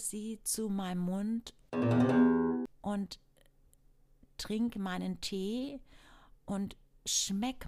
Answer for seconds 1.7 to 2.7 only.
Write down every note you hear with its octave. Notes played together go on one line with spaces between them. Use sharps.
E2
A#2
E2
C3
E2